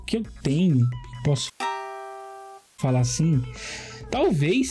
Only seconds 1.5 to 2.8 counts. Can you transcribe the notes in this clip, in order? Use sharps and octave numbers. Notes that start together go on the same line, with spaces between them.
G4 E5 A#5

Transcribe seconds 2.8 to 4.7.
falar assim, talvez